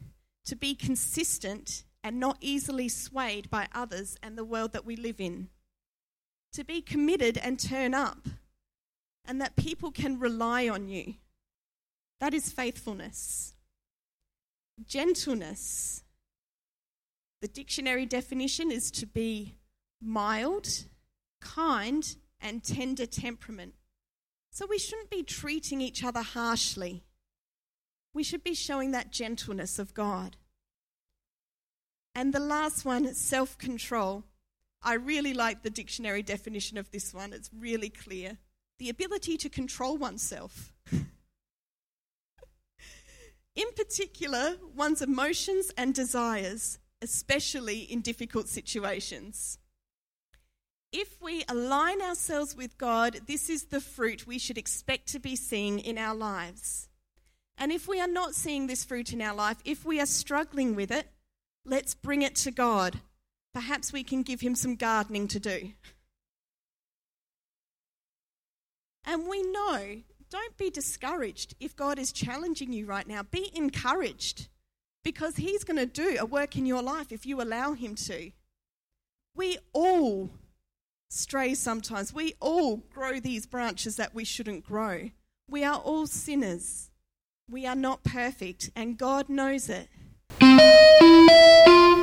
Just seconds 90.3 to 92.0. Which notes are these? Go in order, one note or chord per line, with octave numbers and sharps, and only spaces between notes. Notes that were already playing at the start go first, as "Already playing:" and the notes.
C4
D#5
E4
E5
F4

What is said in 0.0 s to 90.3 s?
to be consistent and not easily swayed by others and the world that we live in. To be committed and turn up, and that people can rely on you. That is faithfulness. Gentleness. The dictionary definition is to be mild, kind, and tender temperament. So we shouldn't be treating each other harshly. We should be showing that gentleness of God. And the last one, self control. I really like the dictionary definition of this one, it's really clear. The ability to control oneself. in particular, one's emotions and desires, especially in difficult situations. If we align ourselves with God, this is the fruit we should expect to be seeing in our lives. And if we are not seeing this fruit in our life, if we are struggling with it, let's bring it to God. Perhaps we can give Him some gardening to do. And we know, don't be discouraged if God is challenging you right now. Be encouraged because He's going to do a work in your life if you allow Him to. We all stray sometimes. We all grow these branches that we shouldn't grow. We are all sinners. We are not perfect, and God knows it.